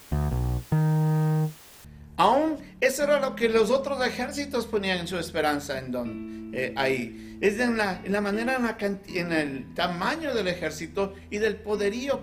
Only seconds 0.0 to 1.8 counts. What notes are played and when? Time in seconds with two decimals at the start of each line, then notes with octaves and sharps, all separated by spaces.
0.12 D2
0.31 B1
0.72 D#3